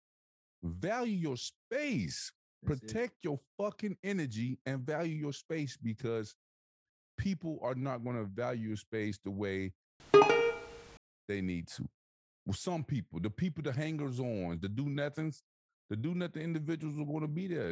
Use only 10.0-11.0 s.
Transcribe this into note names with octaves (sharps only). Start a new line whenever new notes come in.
G#4
G#5
A#4